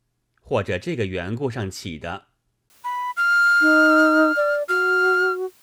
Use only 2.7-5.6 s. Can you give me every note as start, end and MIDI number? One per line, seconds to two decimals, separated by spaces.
2.84 3.11 83
3.17 4.54 89
3.61 4.32 63
4.37 4.63 74
4.69 5.46 66
4.69 5.32 89